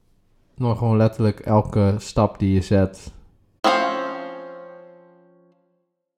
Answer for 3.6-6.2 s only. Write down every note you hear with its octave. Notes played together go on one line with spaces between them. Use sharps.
F3 C4 C#4 G#4 F5